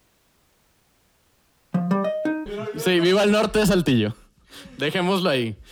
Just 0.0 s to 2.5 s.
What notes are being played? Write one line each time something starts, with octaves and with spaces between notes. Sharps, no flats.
F3
G3
D#5
D#4